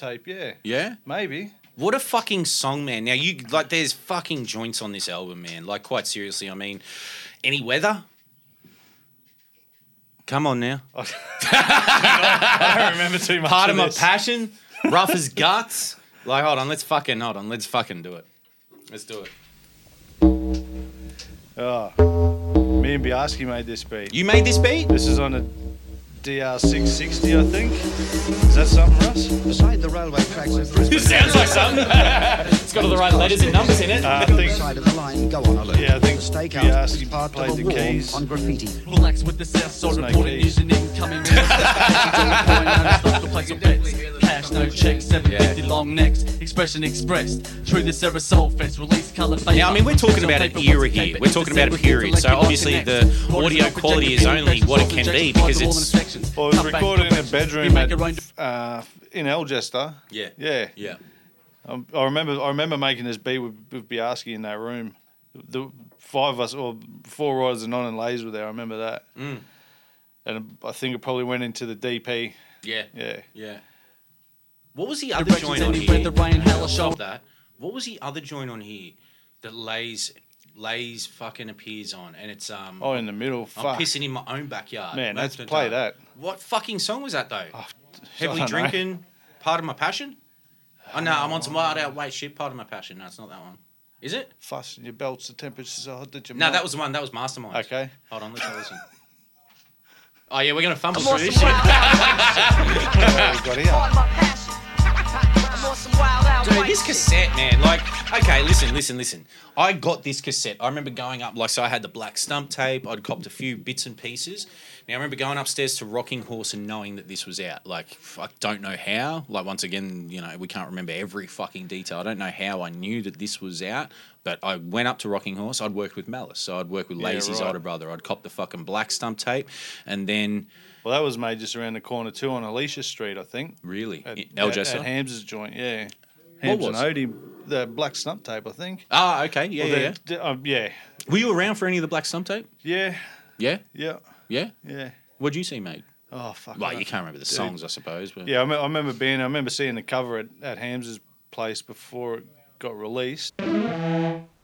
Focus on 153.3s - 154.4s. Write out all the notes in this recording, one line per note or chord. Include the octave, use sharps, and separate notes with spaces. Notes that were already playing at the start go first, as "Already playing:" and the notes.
G3
E4
G#3
A#3
E3